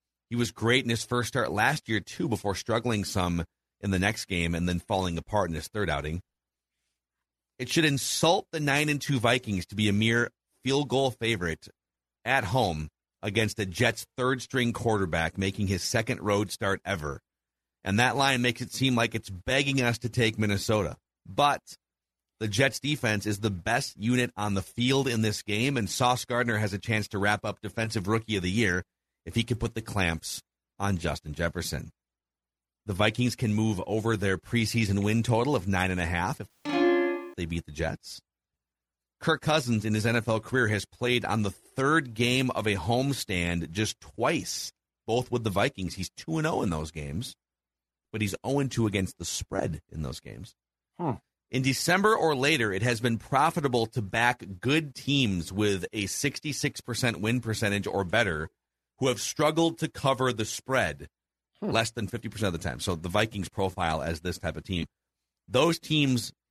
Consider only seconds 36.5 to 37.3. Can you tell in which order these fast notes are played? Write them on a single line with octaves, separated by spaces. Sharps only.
D4 C#4 F4